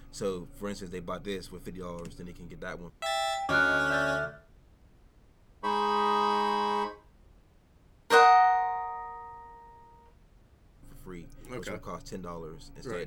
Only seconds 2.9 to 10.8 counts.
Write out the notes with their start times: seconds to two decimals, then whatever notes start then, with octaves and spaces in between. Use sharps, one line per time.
3.02 E5 G5 A6
3.49 D2 C#4 D4 F#4 D#5 D6 F6 F#6
3.90 D5 E5 G6 A6
5.63 G#3 D#4 G#4 C5 B5 C#6
8.10 A#4 C5 D#5 F#5